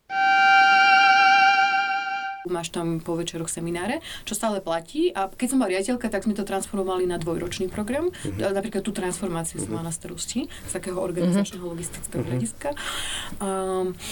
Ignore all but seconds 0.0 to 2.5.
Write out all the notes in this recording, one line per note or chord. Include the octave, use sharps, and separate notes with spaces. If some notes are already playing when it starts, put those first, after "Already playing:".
G5 F6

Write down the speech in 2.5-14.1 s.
máš tam po večeroch semináre, čo stále platí a keď som bola riaditeľka, tak sme to transformovali na dvojročný program. Mhm. A Napríklad tú transformáciu som mala na starosti z takého organizačného logistického Mhm. hľadiska. Um,